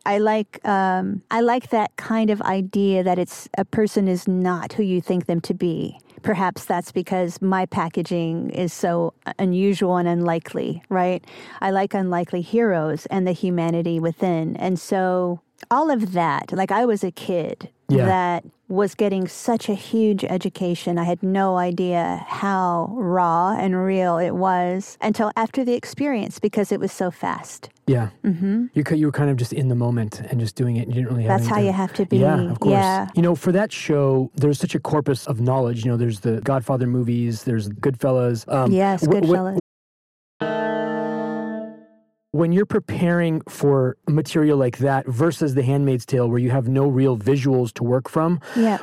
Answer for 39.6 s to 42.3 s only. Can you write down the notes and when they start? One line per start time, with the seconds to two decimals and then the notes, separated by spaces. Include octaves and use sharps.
40.42 D#3 A3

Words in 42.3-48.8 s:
when you're preparing for material like that versus The Handmaid's Tale, where you have no real visuals to work from, Yeah.